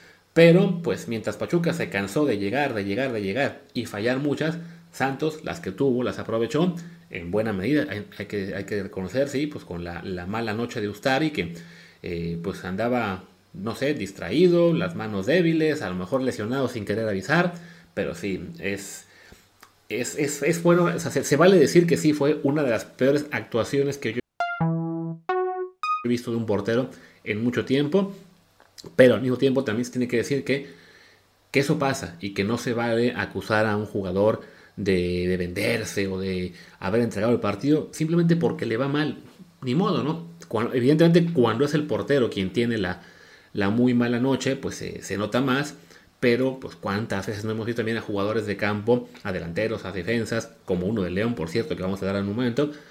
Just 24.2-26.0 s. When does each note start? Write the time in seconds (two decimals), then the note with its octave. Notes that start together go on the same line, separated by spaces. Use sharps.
24.40 F5
24.61 E3
25.29 F#4
25.83 D#6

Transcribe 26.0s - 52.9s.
he visto de un portero en mucho tiempo, pero al mismo tiempo también se tiene que decir que, que eso pasa y que no se vale acusar a un jugador de, venderse o de haber entregado el partido simplemente porque le va mal. Ni modo, ¿no? evidentemente cuando es el portero quien tiene la, la muy mala noche, pues se nota más pero pues cuántas veces no hemos visto también a jugadores de campo, a delanteros, a defensas, como uno de León, por cierto, que vamos a dar en un momento,